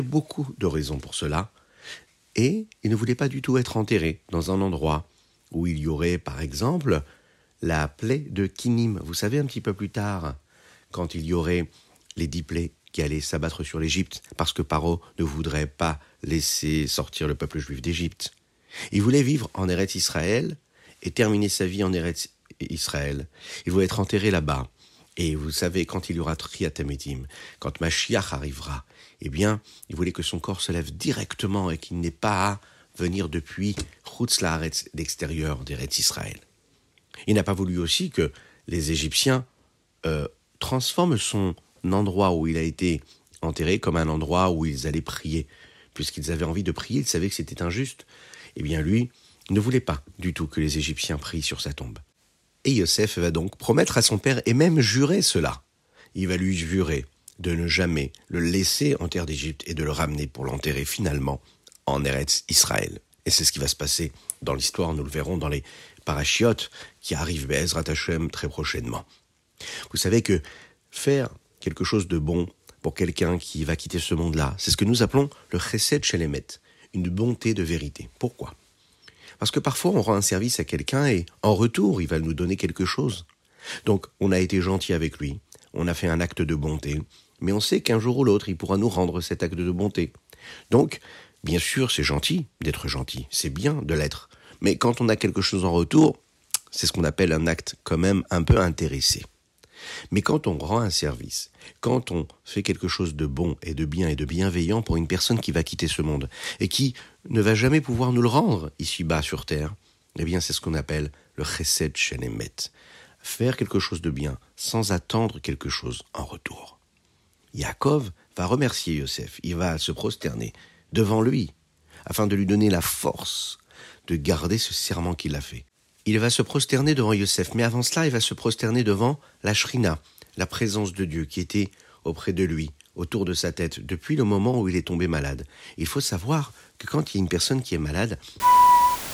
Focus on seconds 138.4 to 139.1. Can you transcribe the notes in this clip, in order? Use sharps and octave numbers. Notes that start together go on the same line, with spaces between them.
B5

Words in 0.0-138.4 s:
beaucoup de raisons pour cela, et il ne voulait pas du tout être enterré dans un endroit où il y aurait, par exemple, la plaie de Kinim. Vous savez, un petit peu plus tard, quand il y aurait les dix plaies qui allaient s'abattre sur l'Égypte, parce que Paro ne voudrait pas laisser sortir le peuple juif d'Égypte. Il voulait vivre en Eretz Israël et terminer sa vie en Eretz Israël. Il voulait être enterré là-bas. Et vous savez, quand il y aura Triatamedim, quand Mashiach arrivera, eh bien, il voulait que son corps se lève directement et qu'il n'ait pas à venir depuis Chutz l'extérieur d'Eretz Israël. Il n'a pas voulu aussi que les Égyptiens euh, transforme son endroit où il a été enterré comme un endroit où ils allaient prier. Puisqu'ils avaient envie de prier, ils savaient que c'était injuste. Eh bien lui ne voulait pas du tout que les Égyptiens prient sur sa tombe. Et Yosef va donc promettre à son père et même jurer cela. Il va lui jurer de ne jamais le laisser en terre d'Égypte et de le ramener pour l'enterrer finalement en Eretz Israël. Et c'est ce qui va se passer dans l'histoire, nous le verrons dans les parachiotes qui arrivent Bezrat Hashem très prochainement. Vous savez que faire quelque chose de bon pour quelqu'un qui va quitter ce monde-là, c'est ce que nous appelons le chesed shelemet, une bonté de vérité. Pourquoi? Parce que parfois on rend un service à quelqu'un et en retour il va nous donner quelque chose. Donc on a été gentil avec lui, on a fait un acte de bonté, mais on sait qu'un jour ou l'autre il pourra nous rendre cet acte de bonté. Donc, bien sûr, c'est gentil d'être gentil, c'est bien de l'être. Mais quand on a quelque chose en retour, c'est ce qu'on appelle un acte quand même un peu intéressé. Mais quand on rend un service, quand on fait quelque chose de bon et de bien et de bienveillant pour une personne qui va quitter ce monde et qui ne va jamais pouvoir nous le rendre ici-bas sur terre, eh bien c'est ce qu'on appelle le chesed shenemet. Faire quelque chose de bien sans attendre quelque chose en retour. Yaakov va remercier Yosef, il va se prosterner devant lui afin de lui donner la force de garder ce serment qu'il a fait il va se prosterner devant Yosef. Mais avant cela, il va se prosterner devant la Shrina, la présence de Dieu qui était auprès de lui, autour de sa tête, depuis le moment où il est tombé malade. Il faut savoir que quand il y a une personne qui est malade,